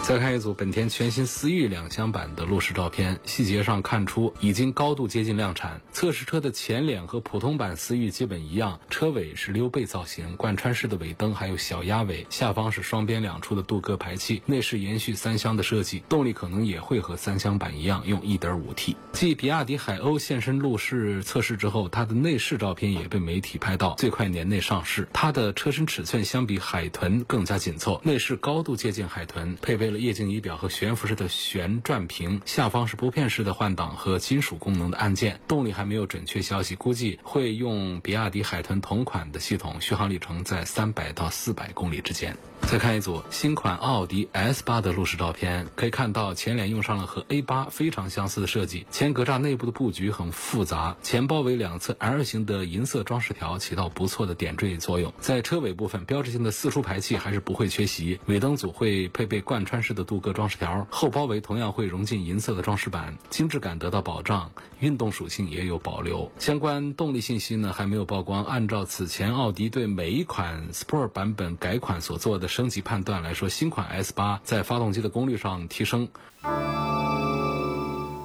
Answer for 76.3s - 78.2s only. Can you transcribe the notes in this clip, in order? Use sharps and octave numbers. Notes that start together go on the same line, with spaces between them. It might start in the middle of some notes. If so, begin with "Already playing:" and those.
D2 C#3 D4 E4 D6 E6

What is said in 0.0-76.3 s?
再看一组本田全新思域两厢版的路试照片，细节上看出已经高度接近量产。测试车的前脸和普通版思域基本一样，车尾是溜背造型，贯穿式的尾灯还有小鸭尾，下方是双边两出的镀铬排气。内饰延续三厢的设计，动力可能也会和三厢版一样用 1.5T。继比亚迪海鸥现身路试测试之后，它的内饰照片也被媒体拍到，最快年内上市。它的车身尺寸相比海豚更加紧凑，内饰高度接近海豚，配备了液晶仪表和悬浮式的旋转屏，下方是拨片式的换挡和金属功能的按键。动力还没有准确消息，估计会用比亚迪海豚同款的系统，续航里程在三百到四百公里之间。再看一组新款奥迪 S 八的路试照片，可以看到前脸用上了和 A 八非常相似的设计，前格栅内部的布局很复杂，前包围两 L 型的银色装饰条起到不错的点缀作用。在车尾部分，标志性的四出排气还是不会缺席，尾灯组会配备贯穿式的镀铬装饰条，后包围同样会融进银色的装饰板，精致感得到保障，运动属性也有保留。相关动力信息呢还没有曝光。按照此前奥迪对每一款 Sport 版本改款所做的升级判断来说，新款 S 八在发动机的功率上提升，